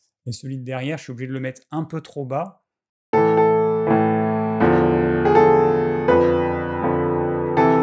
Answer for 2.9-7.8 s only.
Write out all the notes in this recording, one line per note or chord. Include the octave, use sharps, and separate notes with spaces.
A2 E3 A4
A4
A2 E3
E2 D3 F3
G#4
E2 D3 F3 A4
F2 D3 F3 B4
F2 D3 F3
C3 E3 A4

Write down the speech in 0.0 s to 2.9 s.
et celui de derrière, je suis obligé de le mettre un peu trop bas